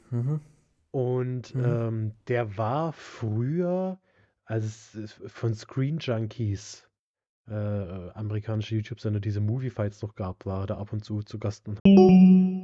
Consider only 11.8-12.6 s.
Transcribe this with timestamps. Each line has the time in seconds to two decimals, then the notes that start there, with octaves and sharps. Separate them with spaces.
11.85 G3
11.97 F#4
12.09 F#3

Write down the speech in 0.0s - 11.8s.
Mhm. Und mhm. Ähm, der war früher als von Screen Junkies äh, amerikanische YouTube-Sender diese Movie-Fights noch gab, war da ab und zu zu Gast und